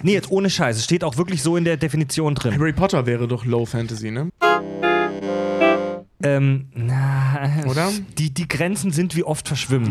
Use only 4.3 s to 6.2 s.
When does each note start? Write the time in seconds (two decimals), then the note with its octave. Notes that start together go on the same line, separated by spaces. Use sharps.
4.41 G2 E3 F4 G#4
4.82 F4 G#4
5.21 G2 F3
5.60 E4 G4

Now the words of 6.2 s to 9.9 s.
Ähm, na, Oder? Die, die Grenzen sind wie oft verschwimmen.